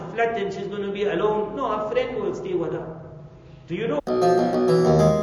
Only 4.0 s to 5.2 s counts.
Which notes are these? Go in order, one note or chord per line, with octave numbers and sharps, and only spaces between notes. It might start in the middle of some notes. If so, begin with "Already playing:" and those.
B1
F3
B1
B1
E3
D#2
G#3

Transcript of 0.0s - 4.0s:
flat and she's going to be alone. No, her friend will stay with her. Do you know